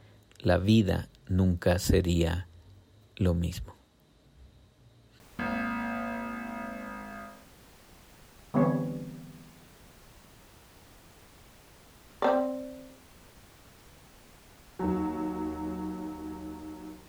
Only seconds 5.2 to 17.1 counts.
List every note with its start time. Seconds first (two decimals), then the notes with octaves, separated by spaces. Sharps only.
5.39 G#1 A#3
8.54 D3 E3 G3 B3 C4 C#5
12.22 C4 D5
14.79 D#2 F#3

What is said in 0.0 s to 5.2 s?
La vida nunca sería lo mismo.